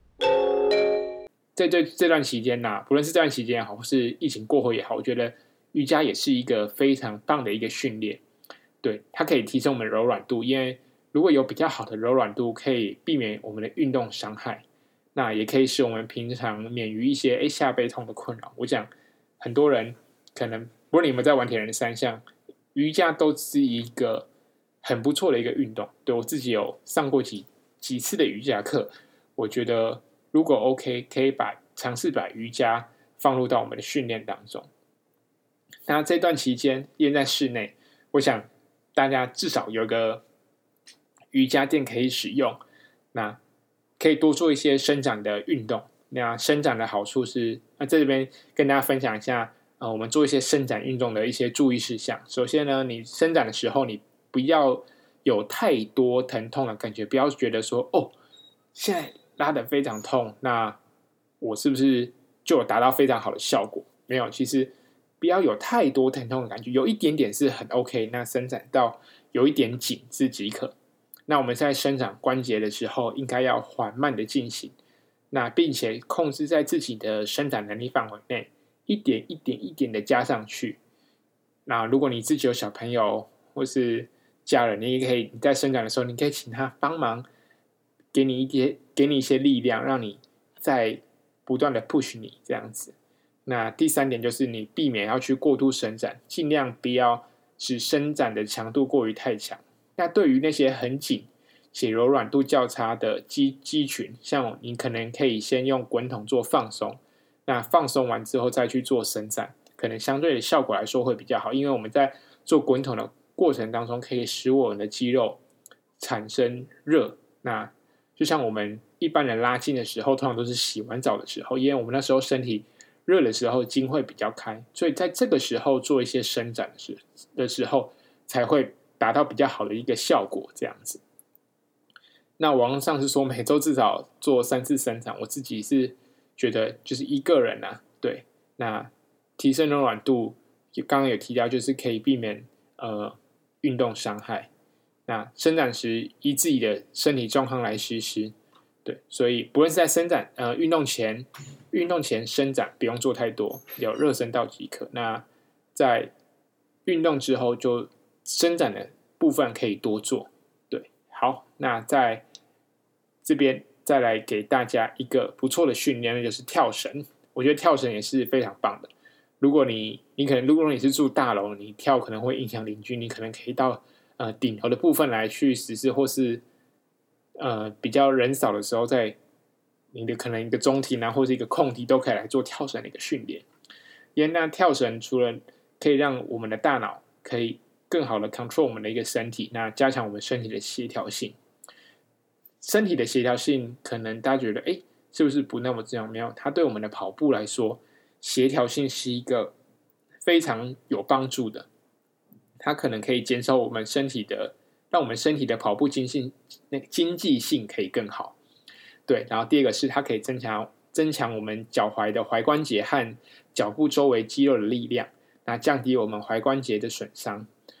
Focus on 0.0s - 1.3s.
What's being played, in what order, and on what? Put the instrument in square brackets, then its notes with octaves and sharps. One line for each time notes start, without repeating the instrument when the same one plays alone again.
[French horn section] C#4 F#4 G#4 [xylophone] B4 C5 A5
[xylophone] D#5 D7